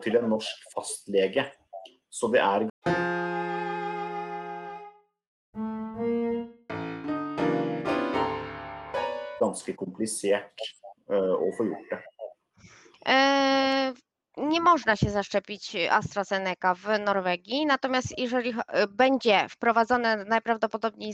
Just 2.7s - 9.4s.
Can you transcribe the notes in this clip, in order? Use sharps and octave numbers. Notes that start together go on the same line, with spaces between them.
F3 G#4
A3
A#3
A1
D3 D#4
C#3 E3 F#3 A#3 D4
B3 C#4 D4 E4 F4 G4
G#1 D2 G4 A4 A#5 C6
B4 C#5 D5 G#5 A#5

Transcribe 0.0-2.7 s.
til en norsk fastlege. Så det er